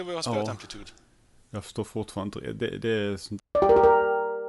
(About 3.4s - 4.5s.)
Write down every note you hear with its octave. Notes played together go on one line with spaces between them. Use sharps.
D5
G4
A#4
G4
A#4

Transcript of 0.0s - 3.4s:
vad jag har spelat Ja. Amplitude. Jag förstår fortfarande inte. Det, det är sånt